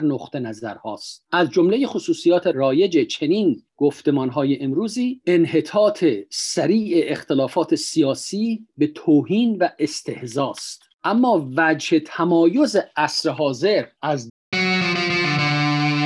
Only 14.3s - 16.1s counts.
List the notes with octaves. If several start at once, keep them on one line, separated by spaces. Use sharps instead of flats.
F#3
F3
F3
F3
D3
D3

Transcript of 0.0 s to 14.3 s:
نقطه نظر هاست. از جمله خصوصیات رایج چنین گفتمان های امروزی انحطاط سریع اختلافات سیاسی به توهین و استهزاست اما وجه تمایز عصر حاضر از